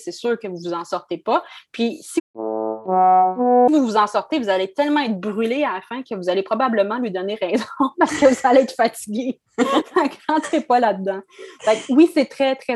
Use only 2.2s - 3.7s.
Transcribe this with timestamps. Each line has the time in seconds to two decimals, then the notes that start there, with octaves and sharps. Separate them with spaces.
2.37 A2
2.88 F#3
3.37 B3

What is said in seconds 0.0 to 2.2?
c'est sûr que vous vous en sortez pas. Puis si